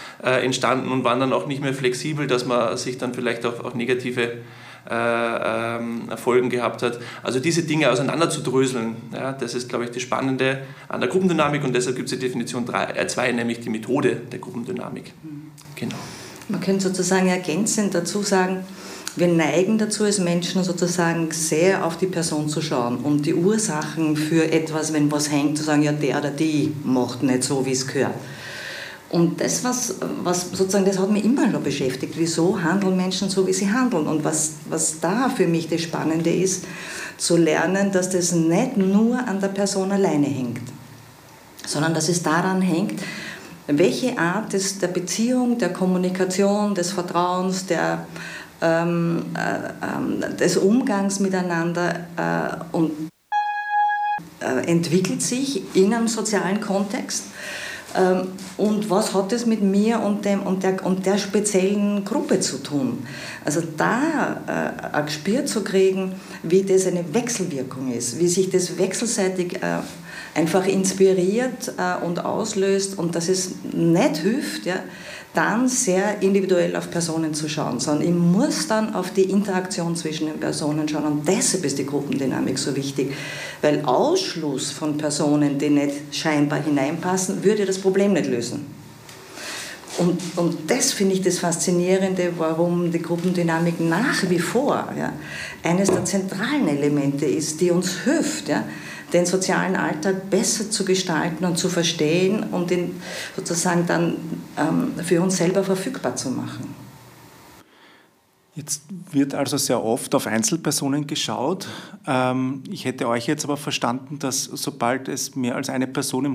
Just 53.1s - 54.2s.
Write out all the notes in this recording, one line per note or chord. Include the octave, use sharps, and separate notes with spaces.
G#5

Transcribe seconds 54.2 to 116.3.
äh, entwickelt sich in einem sozialen Kontext ähm, und was hat es mit mir und, dem, und, der, und der speziellen Gruppe zu tun? Also da äh, ein Gespür zu kriegen, wie das eine Wechselwirkung ist, wie sich das wechselseitig äh, einfach inspiriert äh, und auslöst und dass es nicht hilft, ja, dann sehr individuell auf Personen zu schauen, sondern ich muss dann auf die Interaktion zwischen den Personen schauen und deshalb ist die Gruppendynamik so wichtig, weil Ausschluss von Personen, die nicht scheinbar hineinpassen, würde das Problem nicht lösen. Und, und das finde ich das Faszinierende, warum die Gruppendynamik nach wie vor ja, eines der zentralen Elemente ist, die uns hilft, ja, den sozialen Alltag besser zu gestalten und zu verstehen und ihn sozusagen dann für uns selber verfügbar zu machen. Jetzt wird also sehr oft auf Einzelpersonen geschaut. Ähm, ich hätte euch jetzt aber verstanden, dass sobald es mehr als eine Person im